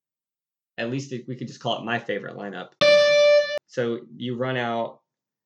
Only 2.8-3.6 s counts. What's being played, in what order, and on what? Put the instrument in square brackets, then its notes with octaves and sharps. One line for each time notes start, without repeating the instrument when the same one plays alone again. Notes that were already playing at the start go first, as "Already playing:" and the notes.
[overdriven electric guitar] D5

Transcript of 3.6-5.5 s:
So you run out